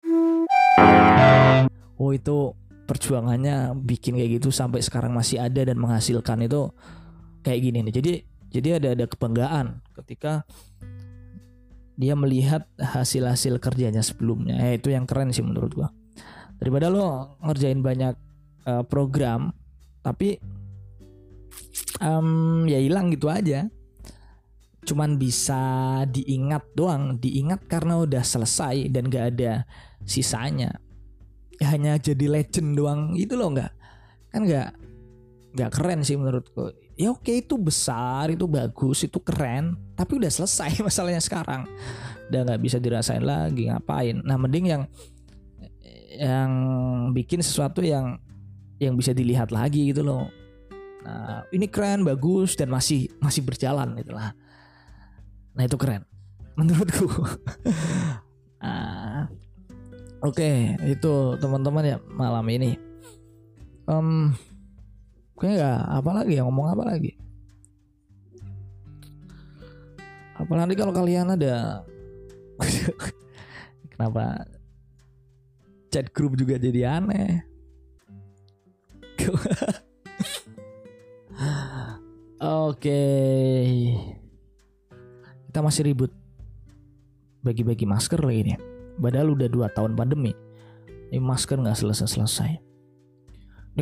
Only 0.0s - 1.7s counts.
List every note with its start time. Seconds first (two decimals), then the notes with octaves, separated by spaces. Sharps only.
0.05 E4
0.49 F#5 G5
0.77 F2 G#2
1.17 C3 E5